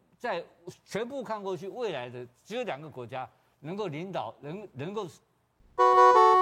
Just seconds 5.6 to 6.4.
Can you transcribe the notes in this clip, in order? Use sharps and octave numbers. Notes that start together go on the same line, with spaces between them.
F#4 B4
B4
F#4 A4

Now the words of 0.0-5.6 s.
在全部看过去，未来的只有两个国家能够领导，能能够。